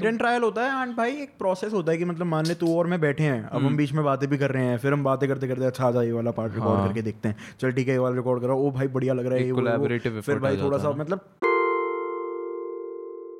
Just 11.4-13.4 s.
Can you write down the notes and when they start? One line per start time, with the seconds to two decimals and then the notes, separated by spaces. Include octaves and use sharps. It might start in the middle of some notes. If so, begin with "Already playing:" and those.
11.42 F4 G4 A4 A#4 C6 C7